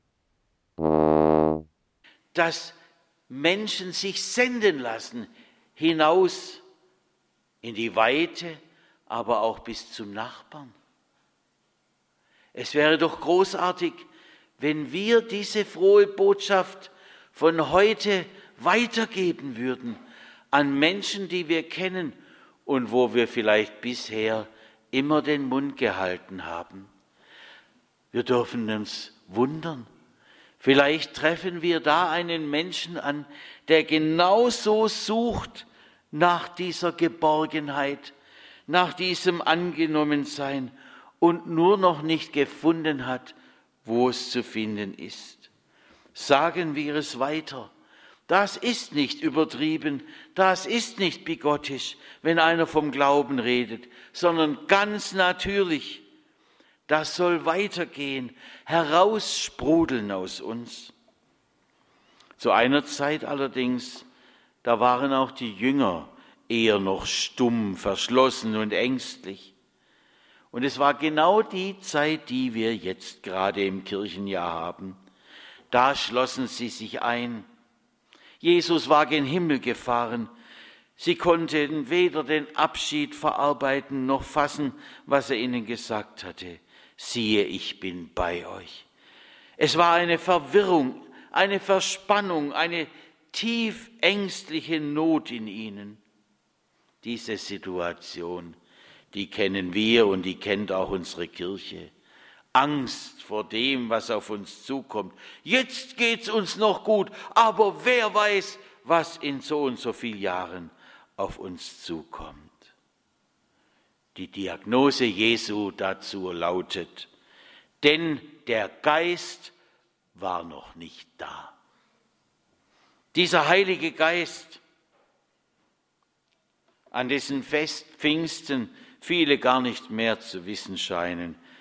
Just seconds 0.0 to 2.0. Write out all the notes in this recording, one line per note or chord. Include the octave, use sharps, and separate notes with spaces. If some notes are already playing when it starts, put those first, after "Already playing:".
D#2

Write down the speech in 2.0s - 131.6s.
dass Menschen sich senden lassen hinaus in die Weite, aber auch bis zum Nachbarn. Es wäre doch großartig, wenn wir diese frohe Botschaft von heute weitergeben würden an Menschen, die wir kennen und wo wir vielleicht bisher immer den Mund gehalten haben. Wir dürfen uns wundern. Vielleicht treffen wir da einen Menschen an, der genauso sucht nach dieser Geborgenheit, nach diesem Angenommensein und nur noch nicht gefunden hat, wo es zu finden ist. Sagen wir es weiter. Das ist nicht übertrieben, das ist nicht bigottisch, wenn einer vom Glauben redet, sondern ganz natürlich. Das soll weitergehen, heraussprudeln aus uns. Zu einer Zeit allerdings, da waren auch die Jünger eher noch stumm, verschlossen und ängstlich. Und es war genau die Zeit, die wir jetzt gerade im Kirchenjahr haben. Da schlossen sie sich ein. Jesus war gen Himmel gefahren. Sie konnten weder den Abschied verarbeiten noch fassen, was er ihnen gesagt hatte. Siehe, ich bin bei euch. Es war eine Verwirrung, eine Verspannung, eine tief ängstliche Not in ihnen. Diese Situation, die kennen wir und die kennt auch unsere Kirche. Angst vor dem, was auf uns zukommt. Jetzt geht's uns noch gut, aber wer weiß, was in so und so vielen Jahren auf uns zukommt. Die Diagnose Jesu dazu lautet, denn der Geist war noch nicht da. Dieser Heilige Geist, an dessen Fest Pfingsten viele gar nicht mehr zu wissen scheinen,